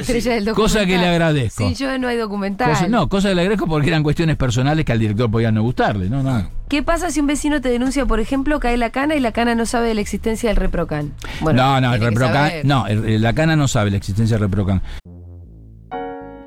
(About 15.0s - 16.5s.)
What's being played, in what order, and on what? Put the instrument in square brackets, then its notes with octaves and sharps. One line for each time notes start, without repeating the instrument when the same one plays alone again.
[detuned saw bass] F2
A1
[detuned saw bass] D#1 [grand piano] C#4 A#4 F#5
[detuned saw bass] G#1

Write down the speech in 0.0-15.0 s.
estrella del documental. Cosa que le agradezco. Sin yo no hay documental. Cosa- no, cosa que le agradezco porque eran cuestiones personales que al director podían no gustarle, no, no. ¿Qué pasa si un vecino te denuncia, por ejemplo, cae la cana y la cana no sabe de la existencia del reprocan? no, no, el Reprocan, no, el- el- la cana no sabe la existencia del Reprocan.